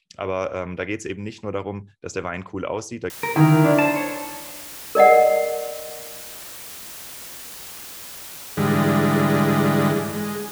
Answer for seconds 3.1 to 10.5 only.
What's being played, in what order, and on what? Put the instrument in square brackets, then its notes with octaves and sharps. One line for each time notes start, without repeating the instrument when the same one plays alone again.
[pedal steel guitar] A#4
[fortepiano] D#3 [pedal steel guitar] E4 A#4
[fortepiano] D4
[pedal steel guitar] C5 A5
C#5
[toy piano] A#4 D5 D#5 F#5
[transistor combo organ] G#2 D3 E3 G3 G#3
G#3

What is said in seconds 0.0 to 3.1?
aber ähm, da geht es eben nicht nur darum, dass der Wein cool aussieht, da